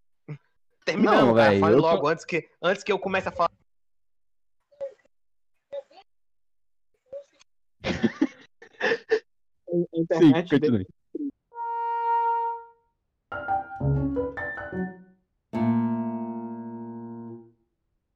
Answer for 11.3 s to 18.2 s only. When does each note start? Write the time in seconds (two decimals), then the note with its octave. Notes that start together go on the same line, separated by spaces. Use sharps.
11.54 A#4
13.32 F6
13.48 G5
13.80 C#2
13.96 C#4
14.16 B4
14.37 A6
14.57 F#6
14.72 F#3
15.53 A#2 A3